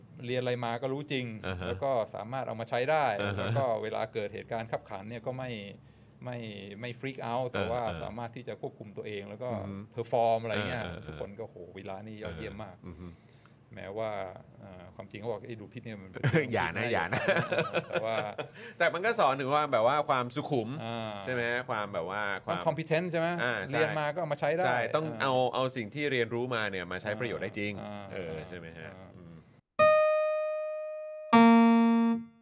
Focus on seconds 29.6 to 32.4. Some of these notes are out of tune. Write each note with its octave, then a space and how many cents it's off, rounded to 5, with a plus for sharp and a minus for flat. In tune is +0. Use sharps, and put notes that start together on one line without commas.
D#5 -15
A#3 -20